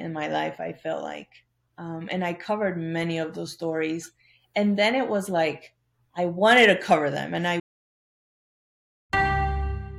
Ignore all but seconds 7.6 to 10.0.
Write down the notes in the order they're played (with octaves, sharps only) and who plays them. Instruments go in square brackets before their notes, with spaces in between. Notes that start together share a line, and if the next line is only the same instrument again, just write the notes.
[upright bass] C#2 G2 [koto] G4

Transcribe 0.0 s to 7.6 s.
in my life. I felt like, um, and I covered many of those stories, and then it was like I wanted to cover them, and I